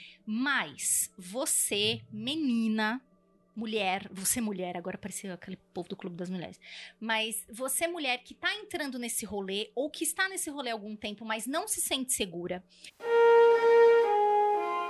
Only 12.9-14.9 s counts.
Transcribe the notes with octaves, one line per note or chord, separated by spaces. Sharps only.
A#4
A#4
G#4
F4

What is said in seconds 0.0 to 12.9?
Mas você, menina, mulher, você mulher, agora pareceu aquele povo do Clube das Mulheres. Mas você mulher que tá entrando nesse rolê ou que está nesse rolê há algum tempo, mas não se sente segura.